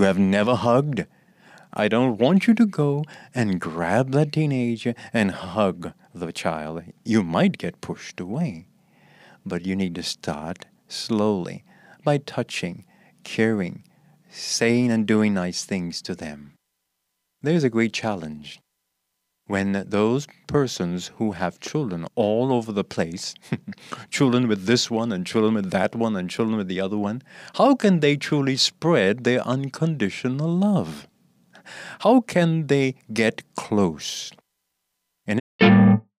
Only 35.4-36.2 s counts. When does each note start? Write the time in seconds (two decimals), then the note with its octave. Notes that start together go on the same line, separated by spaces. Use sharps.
35.61 A2 G3 A#3 F4 A4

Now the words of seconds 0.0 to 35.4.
have never hugged, I don't want you to go and grab that teenager and hug the child. You might get pushed away. But you need to start slowly by touching, caring, saying and doing nice things to them. There's a great challenge. When those persons who have children all over the place, children with this one and children with that one and children with the other one, how can they truly spread their unconditional love? How can they get close? And